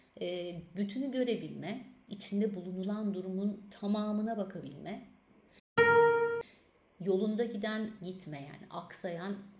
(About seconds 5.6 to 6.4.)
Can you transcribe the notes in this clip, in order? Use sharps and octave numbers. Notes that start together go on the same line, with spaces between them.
A#4